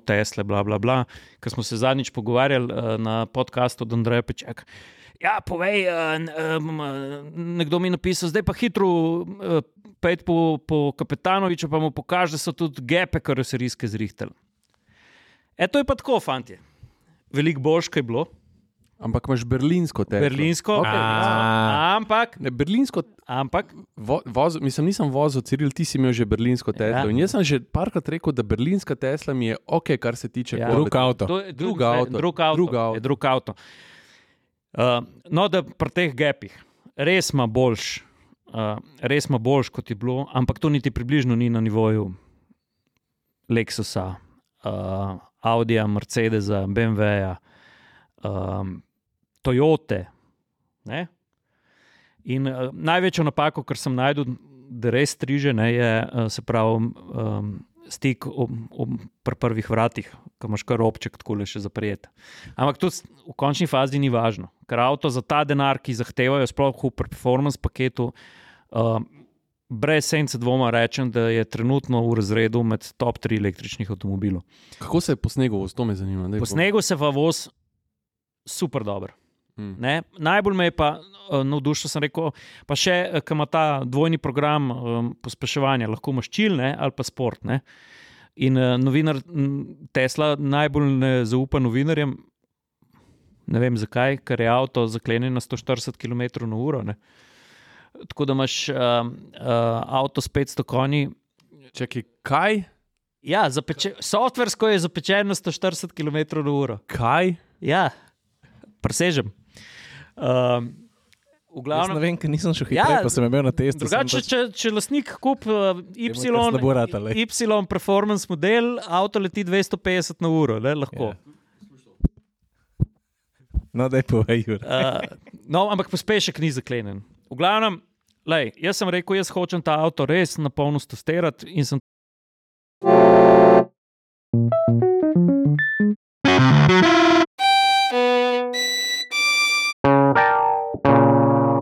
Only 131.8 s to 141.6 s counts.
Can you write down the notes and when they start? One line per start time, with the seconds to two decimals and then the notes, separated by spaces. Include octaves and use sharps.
132.84 C3 F#3 A3 F4 G4
134.34 A#2
134.52 E5
134.68 A#2
134.82 F#4
135.03 D#4
135.16 F3
135.28 C#4
135.45 D3
135.59 A6
135.80 G#3
136.25 C#4 F#4
136.39 C3
136.50 D2
136.68 F#3
136.82 E4 F4
137.40 G5
137.93 B3
138.55 B6
139.12 D6
139.84 C#3
140.15 A#4 D5 G5 A5
140.85 A#2 C#3